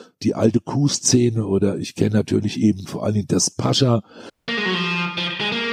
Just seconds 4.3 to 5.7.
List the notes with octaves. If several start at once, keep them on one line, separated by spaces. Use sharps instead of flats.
A#3
G#3
F#3
F3
F3
G#3
A#3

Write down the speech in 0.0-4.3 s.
die alte Kuh-Szene oder ich kenne natürlich eben vor allen Dingen das Pascha.